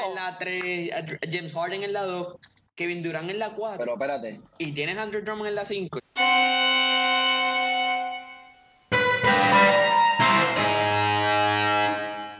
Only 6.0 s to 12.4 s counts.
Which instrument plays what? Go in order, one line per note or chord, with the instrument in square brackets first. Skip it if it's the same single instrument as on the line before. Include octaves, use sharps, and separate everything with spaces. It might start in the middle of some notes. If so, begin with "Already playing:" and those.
[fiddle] C4 F#5
[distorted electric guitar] B4
B4 G5
D5 B5
A#5
E4 C5
[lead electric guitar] D#4 G#4